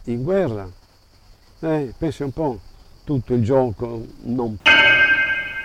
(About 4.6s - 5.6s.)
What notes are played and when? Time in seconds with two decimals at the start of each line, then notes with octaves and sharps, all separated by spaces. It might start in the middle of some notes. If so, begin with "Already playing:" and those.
4.66 G6 C7 C#7 D#7 F7 F#7